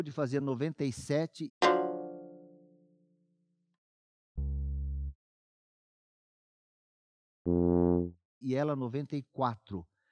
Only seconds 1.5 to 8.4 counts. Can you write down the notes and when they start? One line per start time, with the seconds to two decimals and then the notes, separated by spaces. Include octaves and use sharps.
1.62 D3 F3 F#3
4.37 C#2
7.46 F2